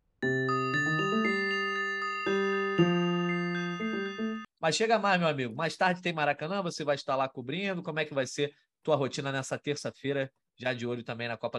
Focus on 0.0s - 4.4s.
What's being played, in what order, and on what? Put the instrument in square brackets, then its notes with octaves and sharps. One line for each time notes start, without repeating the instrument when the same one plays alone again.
[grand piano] C3 [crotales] A6
[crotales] D#6
[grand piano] D3 [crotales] A6
[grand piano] D#3
[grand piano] G3 [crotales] F7
[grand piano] A3
[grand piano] G3 [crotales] C7
[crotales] F7
A6
D#6
[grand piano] G3 [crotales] G6
[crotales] G6
[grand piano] F3 [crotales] F7
[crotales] F7
C7
G6
[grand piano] A3 [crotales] C7
[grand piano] G3
[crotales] G6
[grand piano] A3